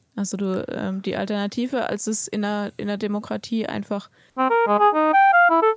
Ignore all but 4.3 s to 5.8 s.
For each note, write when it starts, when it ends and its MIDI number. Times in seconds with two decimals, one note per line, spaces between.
4.38 4.47 60
4.50 4.63 70
4.67 4.76 56
4.79 4.89 68
4.94 5.11 63
5.13 5.30 79
5.33 5.45 77
5.50 5.58 64
5.62 5.70 69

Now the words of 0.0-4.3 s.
Also du, ähm, die Alternative, als es in einer, in einer Demokratie einfach